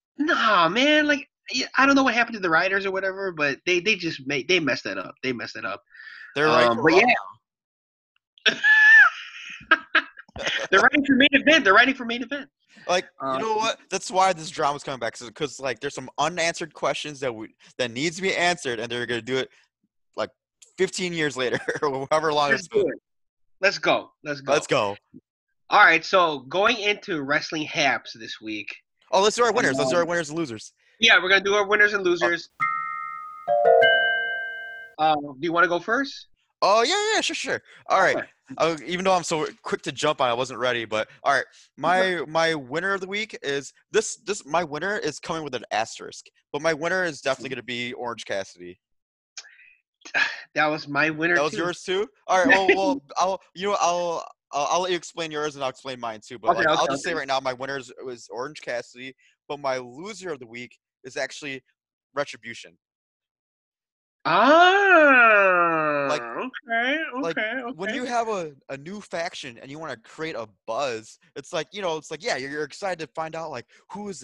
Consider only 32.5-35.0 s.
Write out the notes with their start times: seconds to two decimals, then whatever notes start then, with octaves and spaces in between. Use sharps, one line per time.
32.60 D#6 E6 A#6 C7
33.48 D5 F5
33.65 A#4 C5 E5 F5
33.82 G6 C7 F#7